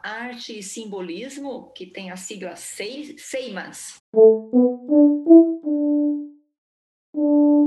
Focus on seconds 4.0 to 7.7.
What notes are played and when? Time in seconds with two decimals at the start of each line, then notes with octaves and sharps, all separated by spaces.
4.15 A3
4.54 B3
4.91 D4
5.28 E4
5.66 D4
7.17 D4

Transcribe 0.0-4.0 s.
Arte e Simbolismo, que tem a sigla SEIMAS,